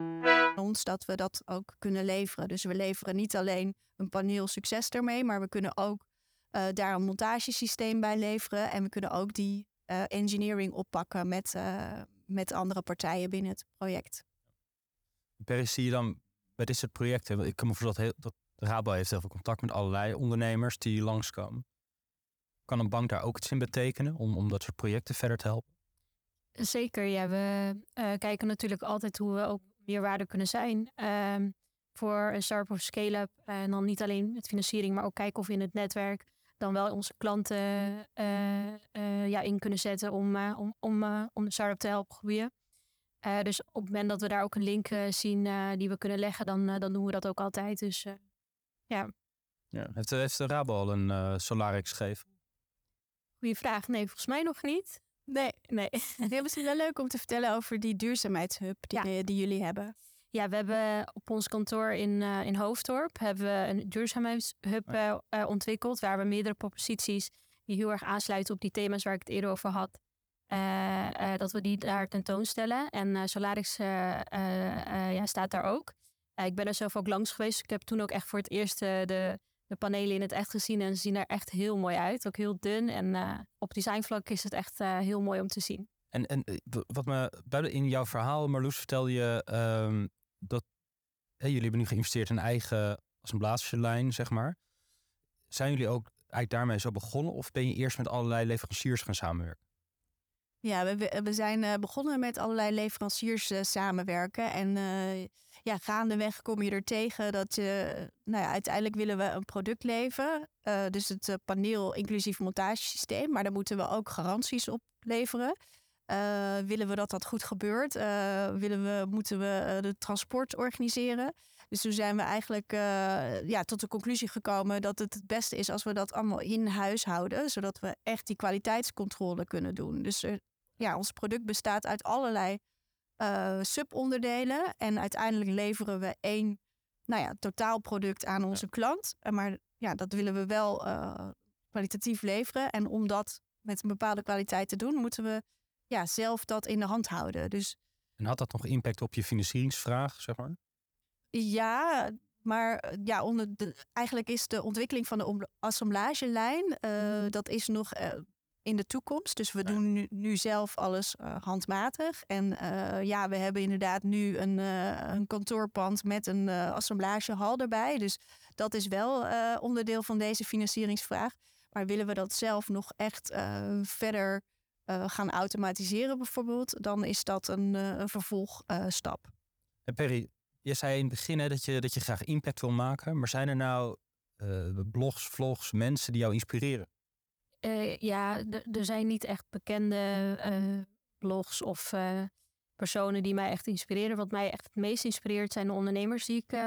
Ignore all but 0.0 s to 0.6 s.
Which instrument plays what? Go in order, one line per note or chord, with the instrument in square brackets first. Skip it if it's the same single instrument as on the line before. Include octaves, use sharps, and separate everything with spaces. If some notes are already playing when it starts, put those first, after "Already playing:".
Already playing: [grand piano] E3
[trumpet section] B3 E4 B4 E5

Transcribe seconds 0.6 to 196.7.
ons dat we dat ook kunnen leveren. Dus we leveren niet alleen een paneel succes ermee, maar we kunnen ook daar een montagesysteem bij leveren. En we kunnen ook die engineering oppakken met, met andere partijen binnen het project. Per zie je dan bij dit soort projecten, ik kan me voorstellen dat, dat Rabo heeft heel veel contact met allerlei ondernemers die langskomen. Kan een bank daar ook iets in betekenen om, om dat soort projecten verder te helpen? Zeker, ja. We uh, kijken natuurlijk altijd hoe we ook meerwaarde kunnen zijn uh, voor een start of scale-up. En dan niet alleen met financiering, maar ook kijken of we in het netwerk dan wel onze klanten uh, ja, in kunnen zetten om, om, om, om de start-up te helpen groeien. dus op het moment dat we daar ook een link zien die we kunnen leggen, dan, dan doen we dat ook altijd. Dus ja. ja. Heeft, heeft de Rabo al een Solarix gegeven? Goeie vraag. Nee, volgens mij nog niet. Nee, nee. Het is misschien wel leuk om te vertellen over die duurzaamheidshub die, ja. die jullie hebben. Ja, we hebben op ons kantoor in, uh, in Hoofddorp hebben we een duurzaamheidshub uh, ontwikkeld. Waar we meerdere proposities die heel erg aansluiten op die thema's waar ik het eerder over had. dat we die daar tentoonstellen. En Solarix ja, staat daar ook ik ben er zelf ook langs geweest. Ik heb toen ook echt voor het eerst de, de panelen in het echt gezien. En ze zien er echt heel mooi uit. Ook heel dun. En uh, op designvlak is het echt uh, heel mooi om te zien. En, en eh, wat me buiten in jouw verhaal, Marloes, vertelde je um, dat jullie hebben nu geïnvesteerd in eigen assemblagelijn, zeg maar. Zijn jullie ook eigenlijk daarmee zo begonnen? Of ben je eerst met allerlei leveranciers gaan samenwerken? Ja, we, we zijn uh, begonnen met allerlei leveranciers uh, samenwerken. En uh, ja, gaandeweg kom je er tegen dat je, nou ja, uiteindelijk willen we een product leveren. dus het paneel inclusief montagesysteem. Maar daar moeten we ook garanties op leveren. Willen we dat dat goed gebeurt? willen we, moeten we de transport organiseren? Dus toen zijn we eigenlijk ja, tot de conclusie gekomen dat het het beste is als we dat allemaal in huis houden. Zodat we echt die kwaliteitscontrole kunnen doen. Dus ja, ons product bestaat uit allerlei subonderdelen. En uiteindelijk leveren we één nou ja, totaalproduct aan onze klant. Eh, maar ja, dat willen we wel kwalitatief leveren. En om dat met een bepaalde kwaliteit te doen, moeten we ja, zelf dat in de hand houden. Dus, en had dat nog impact op je financieringsvraag, zeg maar? Ja, maar ja, onder de, eigenlijk is de ontwikkeling van de assemblagelijn, uh, dat is nog in de toekomst. Dus we doen nu, nu zelf alles uh, handmatig. En uh, ja, we hebben inderdaad nu een, uh, een kantoorpand met een assemblagehal erbij. Dus dat is wel onderdeel van deze financieringsvraag. Maar willen we dat zelf nog echt verder gaan automatiseren bijvoorbeeld, dan is dat een, een vervolgstap. en Perry, je zei in het begin hè, dat, je, dat je graag impact wil maken. Maar zijn er nou blogs, vlogs, mensen die jou inspireren? Uh, ja, er zijn niet echt bekende uh, blogs of uh, personen die mij echt inspireren. Wat mij echt het meest inspireert zijn de ondernemers die ik